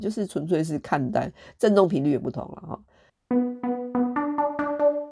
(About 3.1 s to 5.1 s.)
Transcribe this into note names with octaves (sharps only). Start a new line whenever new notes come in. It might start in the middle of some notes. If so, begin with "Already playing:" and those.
B3
B3
B3
D4
D4
D4
D4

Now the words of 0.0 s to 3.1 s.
就是纯粹是看待振动频率也不同了哈。